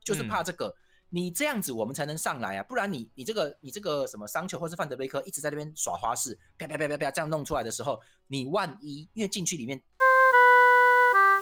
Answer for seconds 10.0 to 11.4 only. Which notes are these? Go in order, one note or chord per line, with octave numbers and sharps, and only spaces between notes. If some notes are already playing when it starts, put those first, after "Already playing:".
Already playing: C5
B4
G4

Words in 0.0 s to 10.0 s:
就是怕这个，你这样子我们才能上来啊，不然你你这个你这个什么桑球或是范德贝克一直在那边耍花式，啪啪啪啪啪这样弄出来的时候，你万一因为禁区里面。